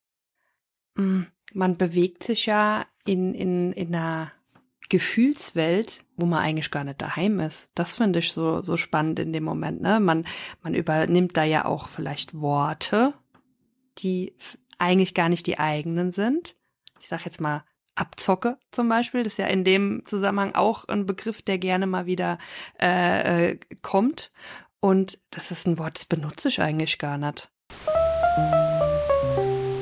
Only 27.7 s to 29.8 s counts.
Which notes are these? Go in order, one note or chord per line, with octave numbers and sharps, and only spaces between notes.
D#5
D2 E5
F5
D#3
E5
D2 D5
C#5
C3
G4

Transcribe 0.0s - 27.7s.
Mm, man bewegt sich ja in, in, in einer Gefühlswelt, wo man eigentlich gar nicht daheim ist. Das finde ich so, so spannend in dem Moment. Ne? Man, man übernimmt da ja auch vielleicht Worte, die eigentlich gar nicht die eigenen sind. Ich sage jetzt mal Abzocke zum Beispiel, das ist ja in dem Zusammenhang auch ein Begriff, der gerne mal wieder äh, äh, kommt. Und das ist ein Wort, das benutze ich eigentlich gar nicht.